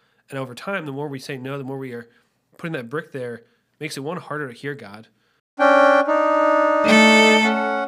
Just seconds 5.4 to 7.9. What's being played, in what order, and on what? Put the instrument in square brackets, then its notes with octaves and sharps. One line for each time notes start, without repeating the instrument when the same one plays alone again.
[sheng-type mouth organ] C#4 D4 G5
D4 D#4
[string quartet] A3 A4
[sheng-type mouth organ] C#4 F#5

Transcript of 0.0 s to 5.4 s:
And over time, the more we say no, the more we are putting that brick there, makes it one harder to hear God.